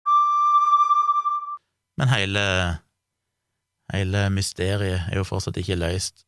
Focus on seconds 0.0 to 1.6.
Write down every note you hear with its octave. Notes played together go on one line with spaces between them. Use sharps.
D6